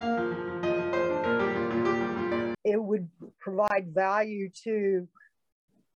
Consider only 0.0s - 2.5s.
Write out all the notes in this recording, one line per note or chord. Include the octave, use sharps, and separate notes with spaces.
A#3 F5
F3
F3
F3
F3 D#5
F3
F3 C5
D4
A#2 A#4
G3 G4
A#2 F4
A#2 F4
A#2 G4
G3
G3 F4
A#2 D5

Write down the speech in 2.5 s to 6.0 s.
it would provide value to